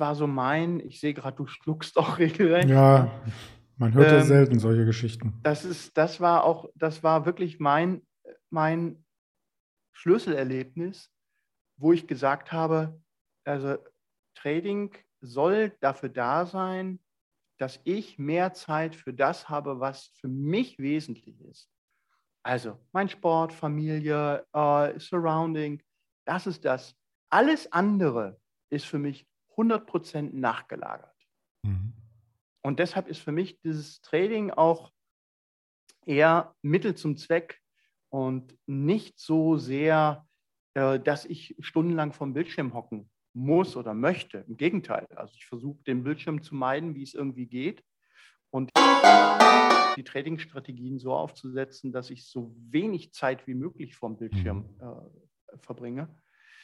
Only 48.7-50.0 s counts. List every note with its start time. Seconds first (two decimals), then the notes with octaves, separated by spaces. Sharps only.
48.76 C4 C#4 B4 C#5
49.04 D#3 G#3 B4 F5 F#5
49.40 B3 G4 A4 D#5
49.70 F#4 D5